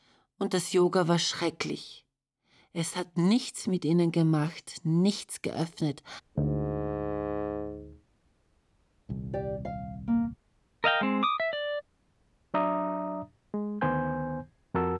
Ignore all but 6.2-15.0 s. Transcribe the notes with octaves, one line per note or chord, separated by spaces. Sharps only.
D2 G#2
D#1 C2
G4 D5
F5
A#3
A#4 D#5 F5 G5
G#3 C4
D6 D#6
E5
D5
F#3 D4 D5 E5 A#5 D#6
G#3
D2 D#3 B3 C5 G#5 G6
F2 F#4 A#4 A5 E6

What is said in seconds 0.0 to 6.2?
Und das Yoga war schrecklich. Es hat nichts mit ihnen gemacht, nichts geöffnet,